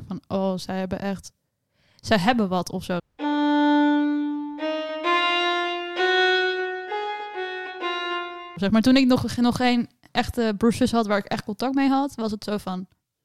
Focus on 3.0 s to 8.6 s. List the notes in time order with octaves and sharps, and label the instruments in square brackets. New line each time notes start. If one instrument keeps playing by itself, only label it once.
[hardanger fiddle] D4
D#4
F4
F#4
G#4
F#4
F4